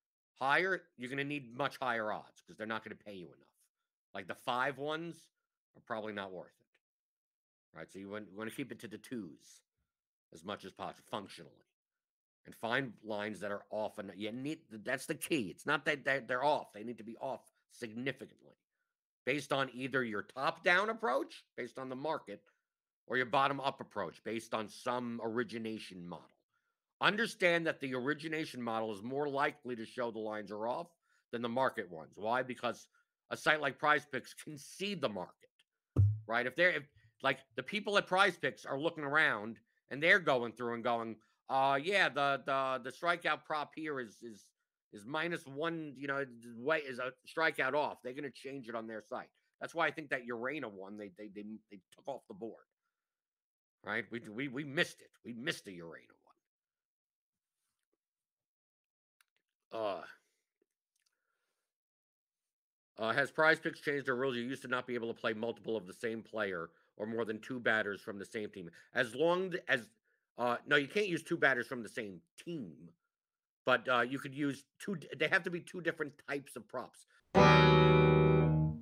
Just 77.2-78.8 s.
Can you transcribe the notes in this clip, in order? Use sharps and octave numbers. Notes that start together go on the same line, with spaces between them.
D#2 F#3 G3 B3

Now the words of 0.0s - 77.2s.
higher, you're going to need much higher odds because they're not going to pay you enough. Like the five ones are probably not worth it. Right. So you want, you want to keep it to the twos as much as possible functionally and find lines that are off. And you need that's the key. It's not that they're off; they need to be off significantly, based on either your top-down approach, based on the market, or your bottom-up approach, based on some origination model. Understand that the origination model is more likely to show the lines are off than the market ones. Why? Because a site like Prize Picks can see the market, right? If they're if, like the people at Prize Picks are looking around and they're going through and going, uh, yeah, the the the strikeout prop here is is is minus one. You know, way is a strikeout off. They're going to change it on their site. That's why I think that Urena one they they they they took off the board. Right? We we we missed it. We missed the Urena one. Uh Uh, has prize picks changed their rules? You used to not be able to play multiple of the same player or more than two batters from the same team. As long as, uh, no, you can't use two batters from the same team, but uh, you could use two, they have to be two different types of props.